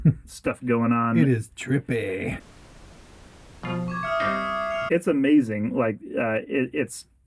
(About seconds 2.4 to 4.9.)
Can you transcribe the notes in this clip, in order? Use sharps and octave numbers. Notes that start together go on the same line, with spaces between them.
B2 F3 F4
C#6 D6 G#6
E5 D#6 F6 C#7
G3 C4 D#4 C7
F6 C#7 F7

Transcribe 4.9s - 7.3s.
it's amazing. Like uh, it, it's